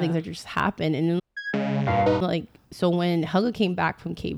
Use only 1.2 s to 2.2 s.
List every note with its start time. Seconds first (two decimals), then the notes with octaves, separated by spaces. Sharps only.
1.37 G#6
1.53 C#3 G#3
1.87 D#1 G2 A#2 F5
2.06 D#4 B4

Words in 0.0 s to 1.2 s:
things that just happen and then